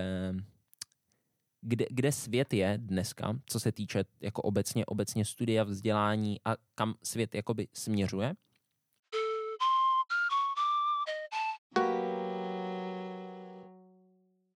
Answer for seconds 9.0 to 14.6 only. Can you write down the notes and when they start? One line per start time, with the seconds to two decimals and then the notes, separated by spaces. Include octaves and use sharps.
9.13 A4
9.60 C6
10.10 F6
10.30 C#6
10.56 D6
11.07 D#5
11.32 A5
11.76 F#3 A#3 B3 F#4 G4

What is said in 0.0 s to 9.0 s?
um, kde, kde svět je dneska, co se týče jako obecně, obecně studia, vzdělání a kam svět jakoby směřuje.